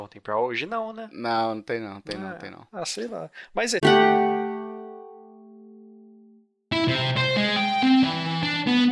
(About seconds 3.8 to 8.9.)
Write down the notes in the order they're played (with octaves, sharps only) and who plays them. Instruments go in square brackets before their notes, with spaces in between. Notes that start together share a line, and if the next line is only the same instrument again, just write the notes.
[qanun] A3 G4 F#5
[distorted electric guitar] E4
C3
C5
G#3
G5
C4
E3
D4
B3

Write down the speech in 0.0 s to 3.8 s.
ontem pra hoje? Não, né? Não, não tem não, tem não, Ah, tem não. Ah, sei lá. Mas é,